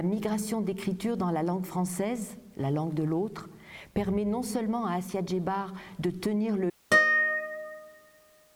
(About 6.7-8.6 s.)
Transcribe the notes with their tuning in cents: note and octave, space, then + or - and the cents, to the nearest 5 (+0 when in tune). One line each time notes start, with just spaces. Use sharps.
D#5 -15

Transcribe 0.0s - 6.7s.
migration d'écriture dans la langue française, la langue de l'autre, permet non seulement à Assia Djebar de tenir le